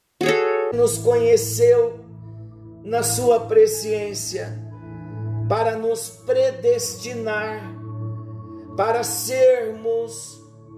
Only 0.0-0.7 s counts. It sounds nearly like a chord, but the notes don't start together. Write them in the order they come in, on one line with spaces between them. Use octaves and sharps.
F#4 G#4 C#5 A4